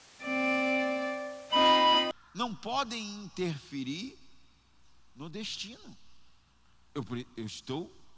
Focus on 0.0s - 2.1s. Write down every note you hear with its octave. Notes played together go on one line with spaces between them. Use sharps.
C4 D5
C4 D#4 F4 B5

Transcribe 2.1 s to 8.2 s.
não podem interferir no destino. Eu, eu estou,